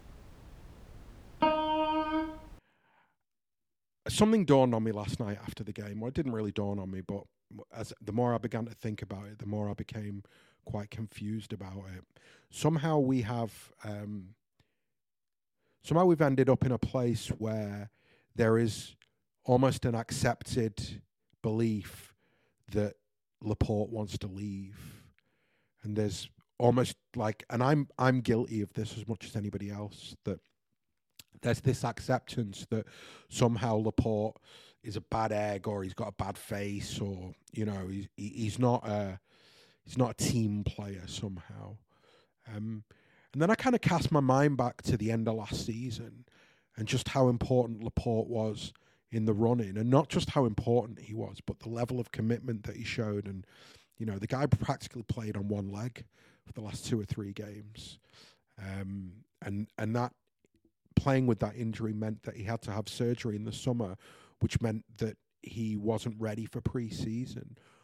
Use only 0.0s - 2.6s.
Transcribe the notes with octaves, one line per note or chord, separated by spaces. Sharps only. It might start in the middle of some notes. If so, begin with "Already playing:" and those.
D#4